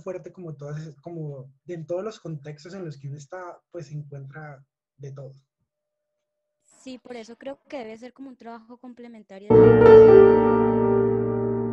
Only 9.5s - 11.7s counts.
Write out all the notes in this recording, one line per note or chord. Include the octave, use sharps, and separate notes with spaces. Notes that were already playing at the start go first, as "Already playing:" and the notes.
Already playing: B1 A#2 F#3 A#3 A4
A#4
A#4
A4
G4